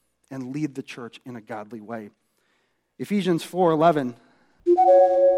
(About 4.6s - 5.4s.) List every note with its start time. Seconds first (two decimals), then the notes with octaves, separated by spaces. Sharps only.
4.67 F4
4.77 F#5
4.87 C#5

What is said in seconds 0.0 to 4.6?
and lead the church in a godly way. Ephesians 4:11